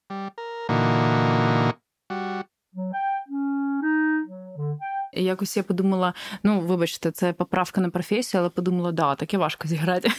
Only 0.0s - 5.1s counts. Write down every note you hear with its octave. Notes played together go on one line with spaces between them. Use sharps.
G3
A#4
A#2 D3 E3 A#3 D#4 F#4
G3 F#4
F#3
G5
C#4
D#4
F#3
D3
G5